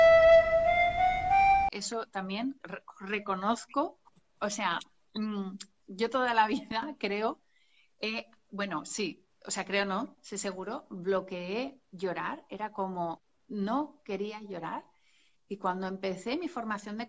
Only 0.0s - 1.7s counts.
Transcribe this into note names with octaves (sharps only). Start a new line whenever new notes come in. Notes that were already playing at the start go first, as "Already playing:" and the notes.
Already playing: E5
F5
F#5
G5